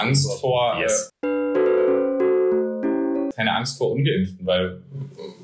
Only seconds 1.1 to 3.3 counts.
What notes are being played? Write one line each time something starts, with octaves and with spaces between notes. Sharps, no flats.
D4 B4
F#4 A4 C5
B4
C5
C#4
F#4 A4
A3
C#4 E4 G4
C#4 C#5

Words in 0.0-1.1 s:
Angst vor, Yes.